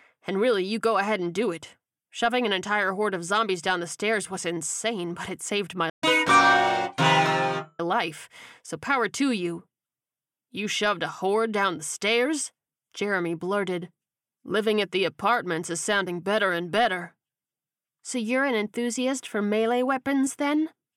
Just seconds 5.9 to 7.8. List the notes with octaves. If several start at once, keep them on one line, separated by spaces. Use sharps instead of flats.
D#4 B4
F#2 A#2 F#4 G5 D6 G6
C3 D#3 F3 F4 B4
E6